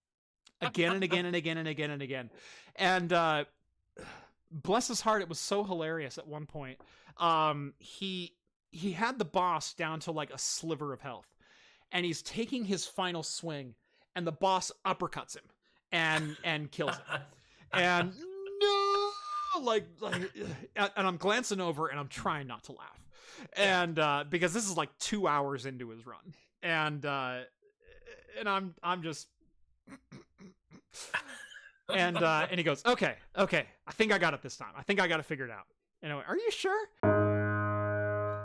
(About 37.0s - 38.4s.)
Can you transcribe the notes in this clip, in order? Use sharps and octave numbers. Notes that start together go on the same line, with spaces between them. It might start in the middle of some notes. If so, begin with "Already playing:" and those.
G#2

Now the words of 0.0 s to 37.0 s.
again and again and again and again and again, and uh, bless his heart, it was so hilarious at one point. Um, he he had the boss down to like a sliver of health, and he's taking his final swing, and the boss uppercuts him and and kills him. And no like like and i'm glancing over and i'm trying not to laugh. And uh because this is like two hours into his run. And uh and i'm i'm just and uh and he goes okay okay i think i got it this time. I think i got it figured out. And I went, are you sure?